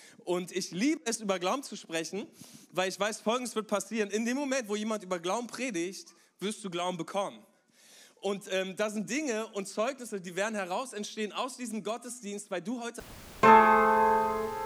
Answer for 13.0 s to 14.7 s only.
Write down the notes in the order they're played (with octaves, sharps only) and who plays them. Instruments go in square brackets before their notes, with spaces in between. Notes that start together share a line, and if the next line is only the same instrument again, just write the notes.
[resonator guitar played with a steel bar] A3 [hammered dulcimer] G#4 A4 C5